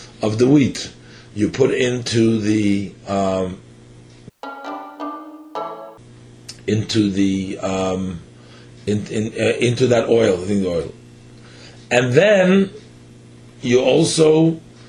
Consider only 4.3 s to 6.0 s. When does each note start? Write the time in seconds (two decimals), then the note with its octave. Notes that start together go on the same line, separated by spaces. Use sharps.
4.43 C#4
4.64 G3 D4 G4
5.00 D4 D#4
5.55 E3 A3 C#5